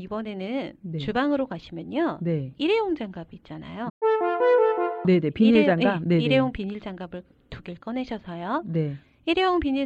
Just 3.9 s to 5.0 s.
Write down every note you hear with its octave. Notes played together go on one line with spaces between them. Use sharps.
A4
F4
B4
A4
F4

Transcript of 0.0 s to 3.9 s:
이번에는 네. 주방으로 가시면요. 네. 일회용 장갑 있잖아요.